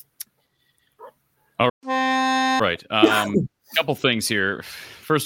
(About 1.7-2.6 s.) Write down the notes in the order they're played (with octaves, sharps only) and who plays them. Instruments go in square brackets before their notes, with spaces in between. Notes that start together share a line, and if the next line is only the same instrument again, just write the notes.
[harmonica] C4